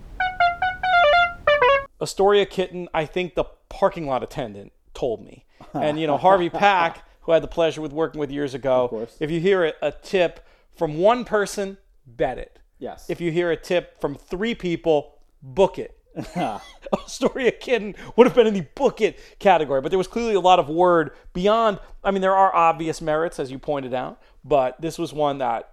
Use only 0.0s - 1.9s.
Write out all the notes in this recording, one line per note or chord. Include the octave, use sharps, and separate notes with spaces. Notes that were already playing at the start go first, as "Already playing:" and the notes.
F#5
F5
F#5
F#5
F5
D5
F5
D5
B4
C#5